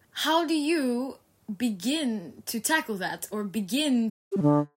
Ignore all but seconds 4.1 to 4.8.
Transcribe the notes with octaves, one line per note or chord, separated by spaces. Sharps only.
G4
G3
D3